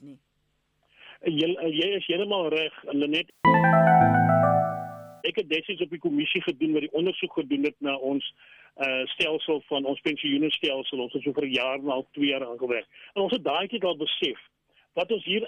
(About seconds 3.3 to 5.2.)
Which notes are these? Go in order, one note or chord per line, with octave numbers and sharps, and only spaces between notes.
E3 A3 C4 B5
A5
G5
E5
F#5
A2 E3 B3 G5
F#5
E5
D5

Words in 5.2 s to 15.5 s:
ek het destyds op die kommissie gedoen wat die ondersoek gedoen het na ons uh stelsel van ons pensioenstelsel. Ons het so vir jare al 2 jaar aangewerk. En ons het daai tyd al besef wat ons hier